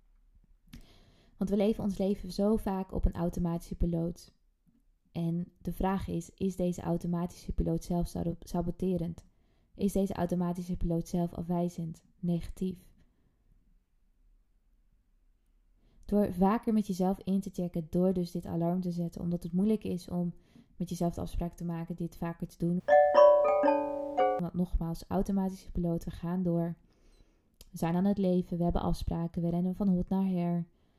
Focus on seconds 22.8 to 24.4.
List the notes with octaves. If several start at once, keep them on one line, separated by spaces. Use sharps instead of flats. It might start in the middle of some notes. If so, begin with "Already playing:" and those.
D5 D#5 F#5
F4 C#5 D5 B5 C#6
A4 G5
D4 C#5 A5
G#4 C5 F#5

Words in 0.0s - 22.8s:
Want we leven ons leven zo vaak op een automatische piloot. En de vraag is: is deze automatische piloot zelf saboterend? Is deze automatische piloot zelf afwijzend, negatief? Door vaker met jezelf in te checken, door dus dit alarm te zetten, omdat het moeilijk is om met jezelf de afspraak te maken dit vaker te doen.